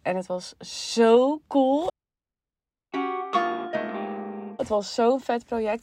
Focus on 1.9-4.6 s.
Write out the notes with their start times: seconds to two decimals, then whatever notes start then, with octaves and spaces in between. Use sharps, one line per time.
2.94 C#4 F#4 G4 F#5
3.33 F#2 D3 A#3 F4 C#6 D#6
3.73 C2 G#2 A3 A#3 D#5
3.90 G#2 G4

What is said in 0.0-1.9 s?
En het was zo cool.